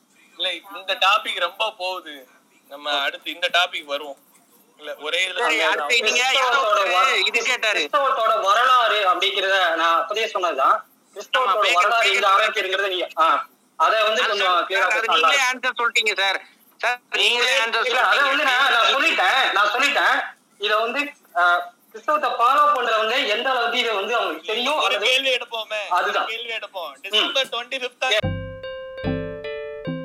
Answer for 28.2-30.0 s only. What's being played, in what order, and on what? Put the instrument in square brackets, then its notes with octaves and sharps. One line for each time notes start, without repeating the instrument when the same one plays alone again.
[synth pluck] G1 G2 E3 C4 [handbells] C5
[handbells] C5
C5
[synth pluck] G1 G2 E3 C4 [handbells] A4 D5
[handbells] A4 D5
[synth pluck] E3 C4 [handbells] C5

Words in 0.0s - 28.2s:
இல்ல இந்த டாபிக் ரொம்ப போகுது. நம்ம அடுத்து இந்த டாபிக் வருவோம். இல்ல ஒரே இது கேட்டாரு. கிறிஸ்தவத்தோட வரலாறு அப்படிங்கறத நான் அப்பதே சொன்னதுதான். கிறிஸ்தவத்தோட வரலாறு எங்க ஆரம்பிக்கிறதுங்கிறத நீங்க அத வந்து கொஞ்சம் நீங்களே. ஆன்சர் சொல்லிட்டீங்க சார் சார் நீங்களே ஆன்சர் இல்ல, அத வந்து நான் சொல்லிட்டேன். நான் சொல்லிட்டேன். இத வந்து கிறிஸ்தவத்தை ஃபாலோ பண்றவங்க எந்த அளவுக்கு இதை வந்து அவங்களுக்கு தெரியும் ஒரு கேள்வி எடுப்போமே அதுதான். கேள்வி எடுப்போம். டிசம்பர் டுவெண்ட்டி